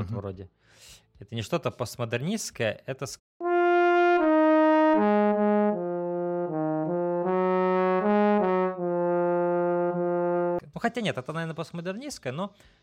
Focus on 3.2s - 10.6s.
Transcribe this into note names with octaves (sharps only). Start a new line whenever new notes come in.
F4
D#4
G#3
G#3
F3
D#3
F3
F#3
G#3
F#3
F3
F3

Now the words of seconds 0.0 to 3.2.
в этом роде. Это не что-то постмодернистское, это...